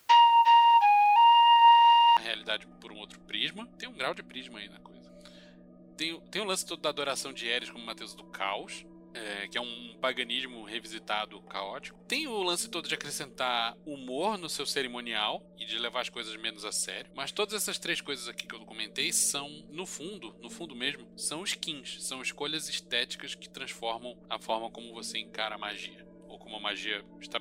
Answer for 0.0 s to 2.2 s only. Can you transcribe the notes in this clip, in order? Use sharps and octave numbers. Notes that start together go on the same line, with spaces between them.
A#5
A#5
G#5
A#5